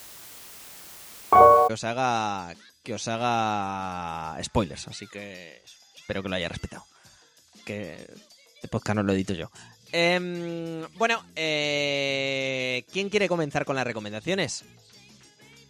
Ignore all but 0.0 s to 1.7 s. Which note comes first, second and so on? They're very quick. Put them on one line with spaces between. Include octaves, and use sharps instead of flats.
C#6 F#5 A#4 D5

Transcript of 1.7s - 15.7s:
os haga que os haga spoilers, así que espero que lo haya respetado. Que de podcast no lo edito yo. Em, bueno, eh, ¿quién quiere comenzar con las recomendaciones?